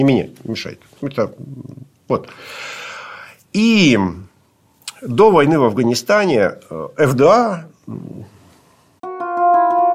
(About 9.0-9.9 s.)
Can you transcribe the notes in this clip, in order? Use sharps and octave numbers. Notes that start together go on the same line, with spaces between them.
F#4
F4
F4
E4
F4
F#4